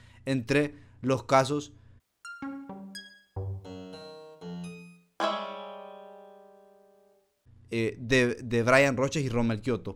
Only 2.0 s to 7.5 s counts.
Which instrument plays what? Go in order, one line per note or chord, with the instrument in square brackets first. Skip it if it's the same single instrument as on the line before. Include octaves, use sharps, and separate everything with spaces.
[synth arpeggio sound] F6
C#4
G3
G#6
G2
[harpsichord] F#2
D#3
F2
D#6
[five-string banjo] G3 G#3 C#5 E5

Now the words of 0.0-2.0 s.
entre los casos